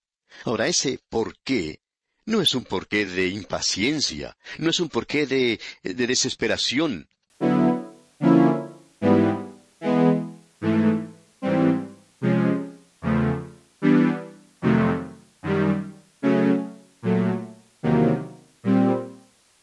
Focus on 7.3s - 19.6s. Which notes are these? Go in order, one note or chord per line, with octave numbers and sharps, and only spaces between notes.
D3 F#3 B3 E4
D3 F3 A#3 C#4 E4
G#2 E3 G3 B3
E3 G#3 B3
G#2 E3 A3
G#2 E3 G3 C4
C3 F3 G#3 C#4
E2 C#3 F3 A3
E3 G3 B3 D4
F2 C3 D#3 F#3 A3
F#2 D#3 G3
C#3 F#3 A3 C#4
A#2 F#3 A3
E2 C3 D#3 F#3 A#3
A#2 G3 C4